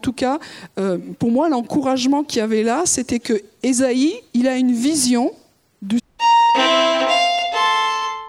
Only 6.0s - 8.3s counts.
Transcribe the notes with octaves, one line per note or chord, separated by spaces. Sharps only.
A#5
C4 E4
F5
A4 C6